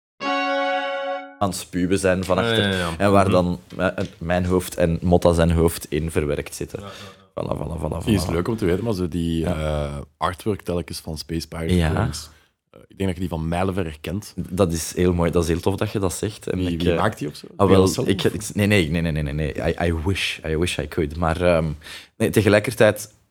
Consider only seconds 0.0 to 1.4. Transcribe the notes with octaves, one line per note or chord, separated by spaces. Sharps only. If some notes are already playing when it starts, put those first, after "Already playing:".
C#4 C#5 F#5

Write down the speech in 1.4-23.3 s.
aan het spuwen zijn van achter. Ja, ja, ja. En waar dan eh, mijn hoofd en Motta zijn hoofd in verwerkt zitten. Voilà, voilà, voilà, is leuk om te weten, maar zo die eh, artwork telkens van Space Pirates. Films, ik denk dat je die van mijlenver herkent. Dat is heel mooi, dat is heel tof dat je dat zegt. En Wie, ik, wie eh, maakt die of zo? Ah, wel, ik, ik- nee, nee, nee, nee, nee, nee. I, I wish, I wish I could. Maar ehm, nee, tegelijkertijd